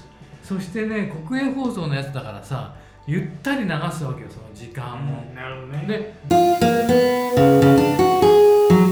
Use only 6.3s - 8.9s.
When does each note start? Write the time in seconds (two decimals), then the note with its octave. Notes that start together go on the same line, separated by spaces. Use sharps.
6.31 F4
6.61 A#3
6.89 B3
7.37 C#3
7.62 C#3
7.77 D4
7.99 F#4
8.22 G#4
8.70 F#3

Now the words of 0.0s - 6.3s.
そしてね、国営放送のやつだからさ、ゆったり流すわけよ、その時間も。なるほどねで